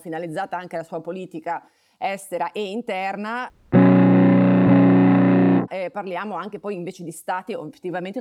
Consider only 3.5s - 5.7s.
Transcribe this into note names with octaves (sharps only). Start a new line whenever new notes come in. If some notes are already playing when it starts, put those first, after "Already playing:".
B2 F#3 C#4
B2 F#3 C#4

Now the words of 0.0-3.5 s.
finalizzata anche alla sua politica estera e interna,